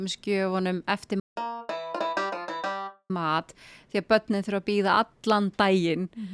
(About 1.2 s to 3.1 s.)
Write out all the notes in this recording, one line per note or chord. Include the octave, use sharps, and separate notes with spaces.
A#3
E3 E4
F4
E3 E4
G3 G4
F3 F4
E3 E4
G3 G4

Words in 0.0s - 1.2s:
dæmis gjöfunum eftir